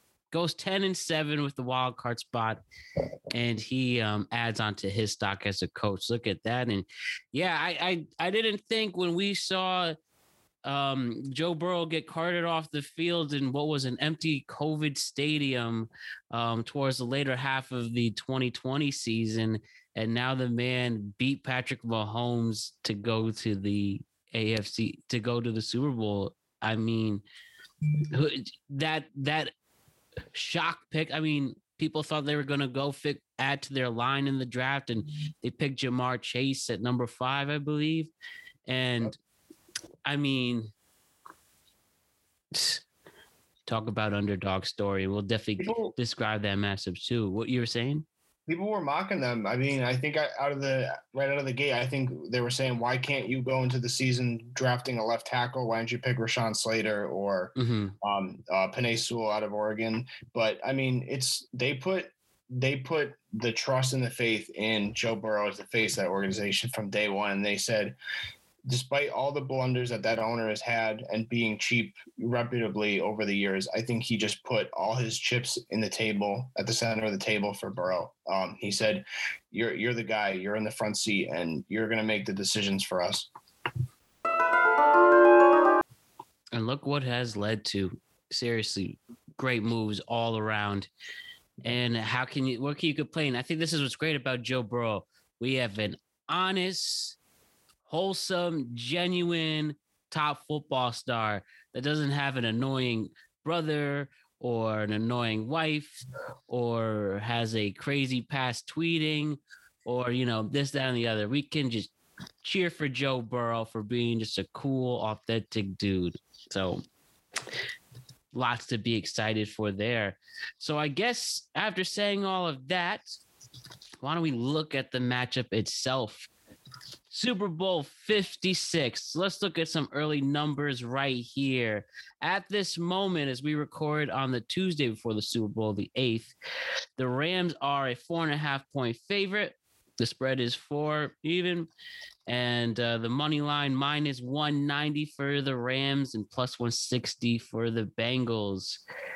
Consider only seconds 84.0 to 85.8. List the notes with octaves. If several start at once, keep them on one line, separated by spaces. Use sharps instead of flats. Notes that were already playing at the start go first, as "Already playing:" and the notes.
E5
B4
F5
A4
D4
F4
C5
G#5
C#5
D#4
G4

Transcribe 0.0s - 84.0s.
goes 10 and 7 with the wild card spot and he um, adds on to his stock as a coach look at that and yeah i i, I didn't think when we saw um, Joe Burrow get carted off the field in what was an empty COVID stadium um, towards the later half of the 2020 season. And now the man beat Patrick Mahomes to go to the AFC, to go to the Super Bowl. I mean, that, that shock pick. I mean, people thought they were going to go fit, add to their line in the draft, and they picked Ja'Marr Chase at number five, I believe. And I mean, talk about underdog story. We'll definitely people, describe that massive too. What you were saying? People were mocking them. I mean, I think out of the right out of the gate, I think they were saying, "Why can't you go into the season drafting a left tackle? Why don't you pick Rashawn Slater or mm-hmm. um, uh, Penei Sewell out of Oregon?" But I mean, it's they put they put the trust and the faith in Joe Burrow as the face of that organization from day one. And They said, despite all the blunders that that owner has had and being cheap reputably over the years, I think he just put all his chips in the table at the center of the table for Burrow. Um, he said, "You're you're the guy. You're in the front seat, and you're going to make the decisions for us."